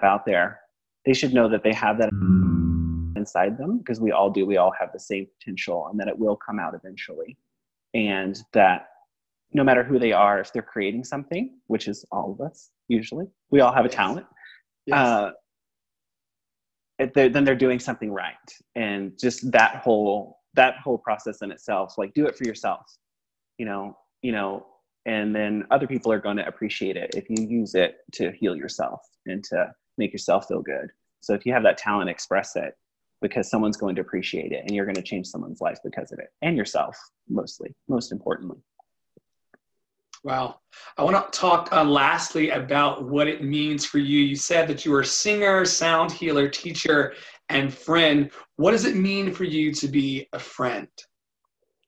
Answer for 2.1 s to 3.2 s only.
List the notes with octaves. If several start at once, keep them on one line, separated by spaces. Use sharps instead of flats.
G2
F#2
G2
E2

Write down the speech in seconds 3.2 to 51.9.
inside them because we all do. We all have the same potential, and that it will come out eventually and that no matter who they are, if they're creating something, which is all of us usually, we all have a Yes. talent. Yes. Uh, they're- then they're doing something right, and just that whole that whole process in itself, like do it for yourself, you know, you know, and then other people are going to appreciate it if you use it to heal yourself and to make yourself feel good. So if you have that talent, express it because someone's going to appreciate it, and you're going to change someone's life because of it, and yourself mostly, most importantly. Wow. I want to talk uh, lastly about what it means for you. You said that you are a singer, sound healer, teacher, and friend. What does it mean for you to be a friend?